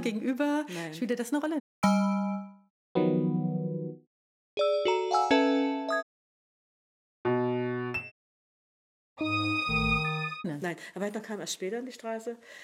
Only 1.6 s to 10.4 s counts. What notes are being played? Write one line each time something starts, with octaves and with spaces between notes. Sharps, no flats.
G3 D#5 G#5 B5 E6 D7
D#3 F3 F#3 B3
G#4 D5 E6
F#4 A4 A#5
F5 F#5 G#5 E6
C#4 A4 B4 E5 A5
E5 D#6 G#6
B2
E7
G#2 D#4 D#6
A1 D#3 A3
A6